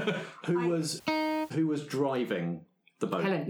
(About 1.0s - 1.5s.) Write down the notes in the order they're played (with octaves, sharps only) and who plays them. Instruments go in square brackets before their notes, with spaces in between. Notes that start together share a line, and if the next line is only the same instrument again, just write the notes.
[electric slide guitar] D#4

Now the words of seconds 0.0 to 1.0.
Who was